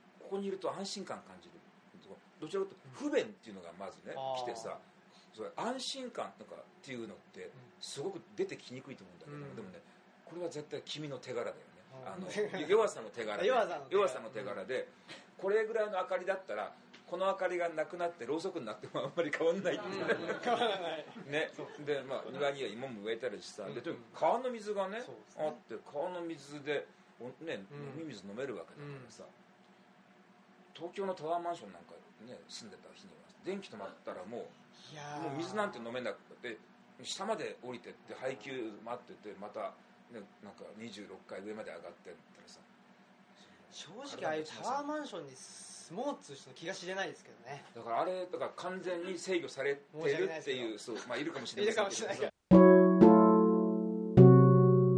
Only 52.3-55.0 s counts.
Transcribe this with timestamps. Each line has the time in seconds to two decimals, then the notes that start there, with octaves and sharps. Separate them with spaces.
52.51 F#3 E4 C#5
53.01 A3 E4 F4 A4
54.17 C3 F#3 F#4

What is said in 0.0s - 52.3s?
ここにいると安心感感じるどちらかというと不便っていうのがまずね、あー。来てさそれ安心感とかっていうのってすごく出てきにくいと思うんだけども、うん。でもねこれは絶対君の手柄だよね、うんあの弱さの手柄。で弱さの手柄で、これぐらいの明かりだったらこの明かりがなくなってろうそくになってもあんまり変わんないって変わらない。ね。でまあ庭には芋も植えたりしさ、うん。でとにかく川の水がねあって川の水でおね、うん。飲み水飲めるわけだからさ、東京のタワーマンションなんかね住んでた日には電気止まったらもいうもう水なんて飲めなくて下まで降りてって配給待っててまた、ね、なんか26階上まで上がってったらさ。正直ああいうタワーマンションに住もうっつう人の気が知れないですけどね。だからあれだから完全に制御されてるっていうそう、まあ、いるかもしれないから。